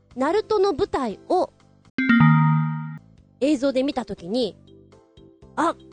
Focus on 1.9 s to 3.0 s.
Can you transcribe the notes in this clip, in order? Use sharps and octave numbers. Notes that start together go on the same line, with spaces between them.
C4
A#3
D#3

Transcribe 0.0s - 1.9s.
ナルトの舞台を